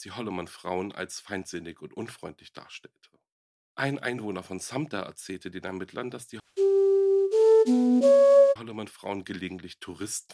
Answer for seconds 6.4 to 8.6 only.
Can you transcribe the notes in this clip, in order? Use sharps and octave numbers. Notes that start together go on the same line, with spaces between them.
G4
A4
B3
C#5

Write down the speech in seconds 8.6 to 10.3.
Holloman-Frauen gelegentlich Touristen